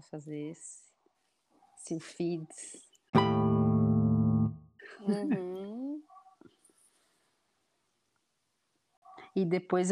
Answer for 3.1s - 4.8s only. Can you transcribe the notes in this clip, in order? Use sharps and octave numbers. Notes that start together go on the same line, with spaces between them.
D#2 A2 G4 A#5 B5